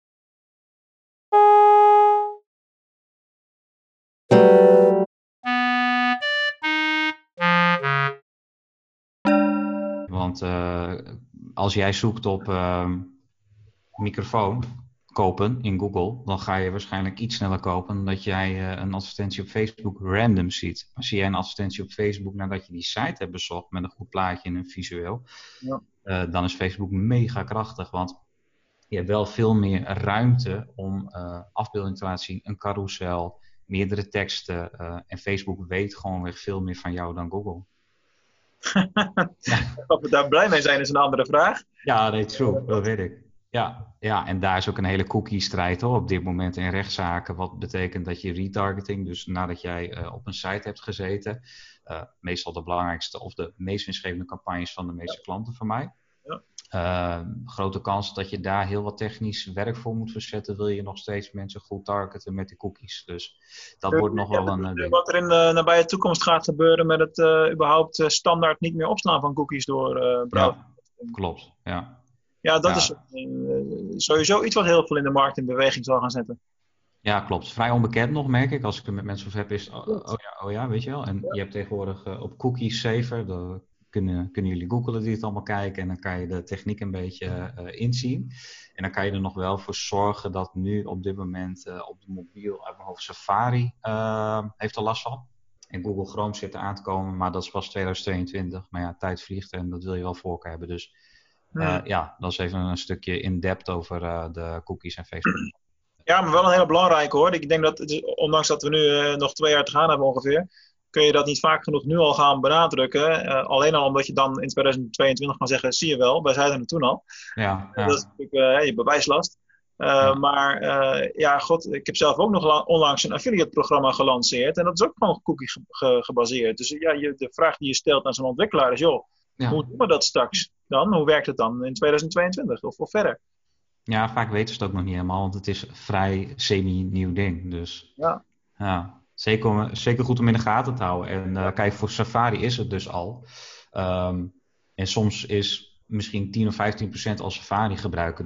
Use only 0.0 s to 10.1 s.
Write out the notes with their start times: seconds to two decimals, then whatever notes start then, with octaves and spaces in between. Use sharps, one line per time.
1.33 G#4
4.31 F#3 G3 A3 B4
5.45 B3
6.21 D5
6.63 D#4
7.40 F3
7.81 C#3
9.25 G#3 D4 D5